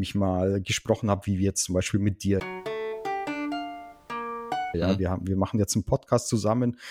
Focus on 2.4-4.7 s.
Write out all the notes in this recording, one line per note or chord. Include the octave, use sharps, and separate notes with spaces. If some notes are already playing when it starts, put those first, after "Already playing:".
F#3
A3
G4
D4
F5
A#3
F#5